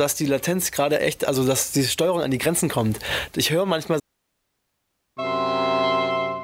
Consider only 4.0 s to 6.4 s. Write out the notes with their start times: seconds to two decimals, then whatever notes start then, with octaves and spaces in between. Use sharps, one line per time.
5.19 F#2 C3 E5 C6